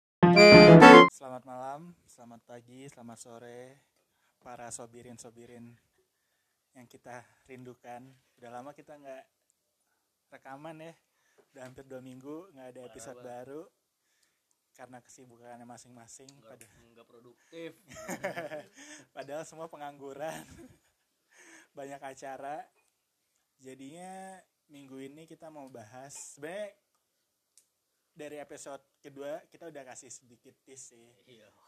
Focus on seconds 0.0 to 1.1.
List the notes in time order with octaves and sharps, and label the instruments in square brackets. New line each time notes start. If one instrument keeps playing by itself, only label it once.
[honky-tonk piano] F3
[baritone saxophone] G#3 [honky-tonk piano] F4 [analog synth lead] D7
[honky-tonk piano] D2 F3
[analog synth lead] E3
[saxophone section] B3 C#4 A4 [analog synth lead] A5
[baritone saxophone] F3 [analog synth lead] C6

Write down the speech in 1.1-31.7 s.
Selamat malam, selamat pagi, selamat sore para sobirin-sobirin yang kita rindukan. Udah lama kita nggak rekaman ya, udah hampir dua minggu nggak ada episode baru karena kesibukannya masing-masing. Enggak, Pada- produktif. Padahal semua pengangguran, banyak acara. Jadinya minggu ini kita mau bahas sebenarnya dari episode kedua kita udah kasih sedikit tis sih Iya.